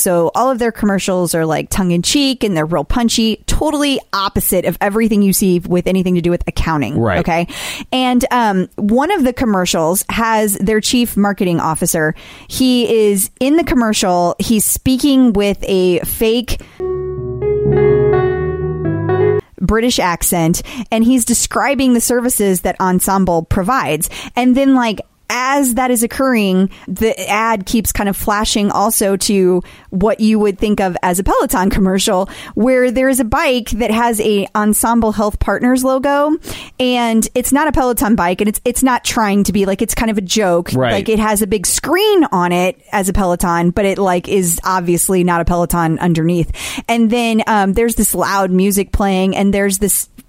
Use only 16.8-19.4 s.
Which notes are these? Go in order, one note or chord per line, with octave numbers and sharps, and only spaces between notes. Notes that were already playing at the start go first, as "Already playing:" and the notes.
Already playing: C#2 F#4
C#2
B2
C#2 G#4
C#2
F#4
G#4
B2
D#2 F#4
D#2
D#3
G#2 E4
G#2 F#4
G#4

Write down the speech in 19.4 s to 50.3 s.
British accent and he's describing the services that Ensemble provides. And then, like, as that is occurring, the ad keeps kind of flashing also to what you would think of as a Peloton commercial, where there is a bike that has a Ensemble Health Partners logo, and it's not a Peloton bike, and it's it's not trying to be like it's kind of a joke. Right. Like it has a big screen on it as a Peloton, but it like is obviously not a Peloton underneath. And then um, there's this loud music playing, and there's this